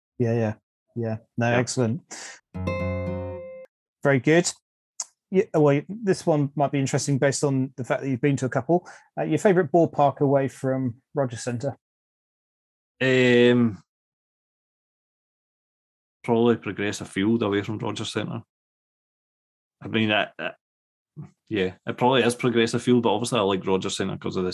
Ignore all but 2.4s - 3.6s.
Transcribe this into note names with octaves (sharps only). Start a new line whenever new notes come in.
F#2
C5
F#2
F#3